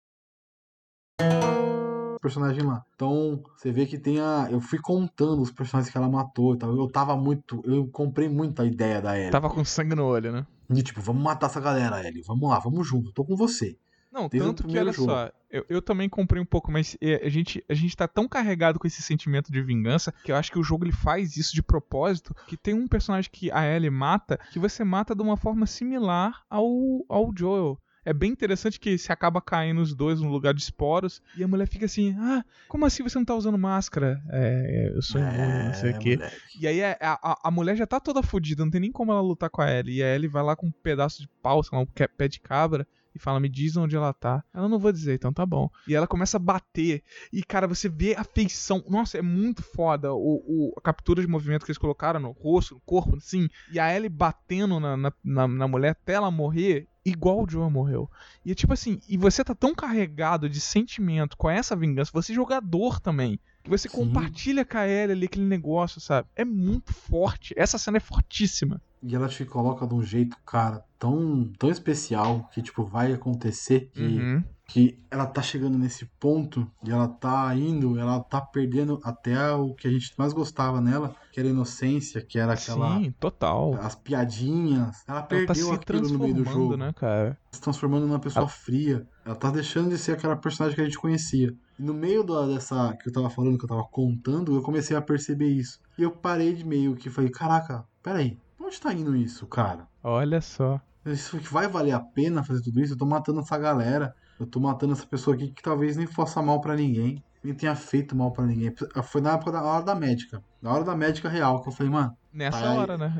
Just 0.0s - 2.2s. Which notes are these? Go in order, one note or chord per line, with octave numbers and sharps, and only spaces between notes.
E3
B3
A#3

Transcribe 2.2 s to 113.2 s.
personagem lá. Então, você vê que tem a. Eu fui contando os personagens que ela matou e tal. Eu tava muito. Eu comprei muito a ideia da Ellie. Tava com sangue no olho, né? De tipo, vamos matar essa galera, Ellie. Vamos lá, vamos junto, tô com você. Não, Desde tanto que, olha jogo. só, eu, eu também comprei um pouco, mas é, a gente, a gente tá tão carregado com esse sentimento de vingança que eu acho que o jogo ele faz isso de propósito, que tem um personagem que a Ellie mata, que você mata de uma forma similar ao, ao Joel. É bem interessante que se acaba caindo os dois no lugar de esporos e a mulher fica assim: Ah, como assim você não tá usando máscara? É, eu sou imune, não sei o quê. moleque. E aí é, a, a, a mulher já tá toda fodida, não tem nem como ela lutar com a Ellie. E a Ellie vai lá com um pedaço de pau, sei lá, um pé de cabra. E fala, me diz onde ela tá. Ela não vou dizer, então tá bom. E ela começa a bater. E, cara, você vê a feição. Nossa, é muito foda o, o- a captura de movimento que eles colocaram no rosto, no corpo, assim. E a Ellie batendo na, na, na, na mulher até ela morrer. Igual o Joel morreu. E é tipo assim, e você tá tão carregado de sentimento com essa vingança, você é jogador também. Que você Sim. compartilha com a Ellie ali aquele negócio, sabe? É muito forte. Essa cena é fortíssima. E ela te coloca de um jeito, cara, tão, tão especial que, tipo, vai acontecer que, Uhum. que ela tá chegando nesse ponto e ela tá indo, ela tá perdendo até o que a gente mais gostava nela, que era a inocência, que era aquela. Sim, total. As piadinhas. Ela Ela tá perdeu se aquilo no meio do transformando, jogo. né, cara? Se transformando numa pessoa fria. Ela tá deixando de ser aquela personagem que a gente conhecia. E no meio da- dessa que eu tava falando, que eu tava contando, eu comecei a perceber isso. E eu parei de meio que falei, caraca, peraí, onde tá indo isso, cara? Olha só. Isso vai valer a pena fazer tudo isso? Eu tô matando essa galera. Eu tô matando essa pessoa aqui que talvez nem faça mal pra ninguém. Nem tenha feito mal pra ninguém. Foi na época da hora da médica. Na hora da médica real, que eu falei, mano, Nessa Tá aí- hora, né?